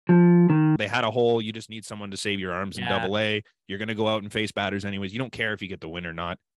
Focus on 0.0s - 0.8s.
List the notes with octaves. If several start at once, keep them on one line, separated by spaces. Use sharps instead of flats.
F3
D#3